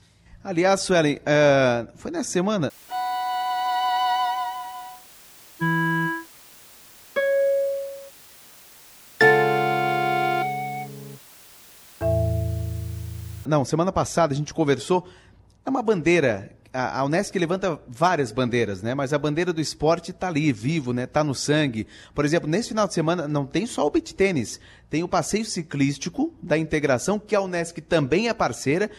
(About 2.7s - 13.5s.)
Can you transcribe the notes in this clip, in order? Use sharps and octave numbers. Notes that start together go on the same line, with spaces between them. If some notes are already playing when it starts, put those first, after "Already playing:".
F#5 B5
E3 E4
C#5
C#3 G#3 F4 A4 F#5 A6
E2 A2 E3 E5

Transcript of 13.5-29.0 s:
Não, semana passada a gente conversou. É uma bandeira. A, a Unesc levanta várias bandeiras, né? Mas a bandeira do esporte tá ali, vivo, né? Tá no sangue. Por exemplo, nesse final de semana não tem só o beach tênis, tem o passeio ciclístico da integração, que a Unesc também é parceira.